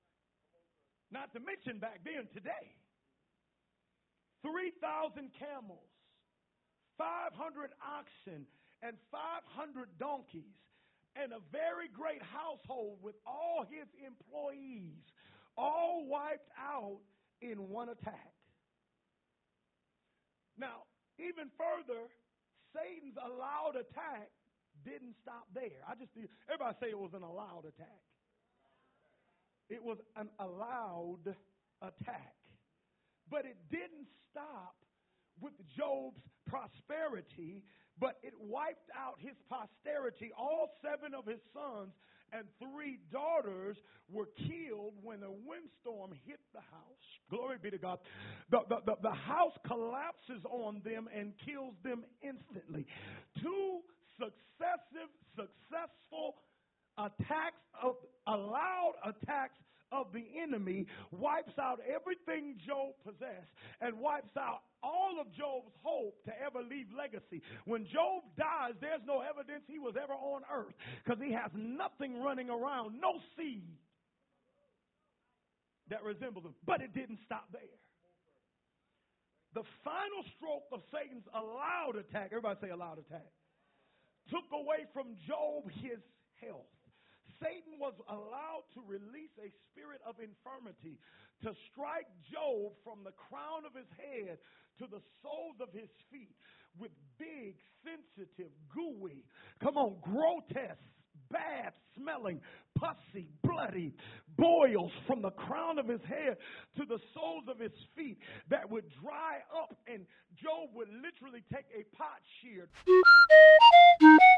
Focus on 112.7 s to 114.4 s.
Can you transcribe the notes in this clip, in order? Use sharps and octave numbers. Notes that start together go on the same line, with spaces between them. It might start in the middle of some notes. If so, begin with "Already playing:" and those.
F#4
F6
D#5
A#5
F5
D#4
F#5